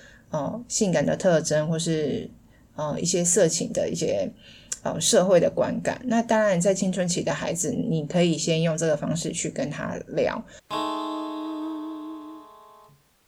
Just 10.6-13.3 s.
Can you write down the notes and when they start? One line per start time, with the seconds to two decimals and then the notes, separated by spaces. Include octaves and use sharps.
10.71 G#3 A3 D#4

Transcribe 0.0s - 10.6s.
哦性感的特征，或是呃一些色情的一些呃社会的观感。那当然，在青春期的孩子，你可以先用这个方式去跟他聊。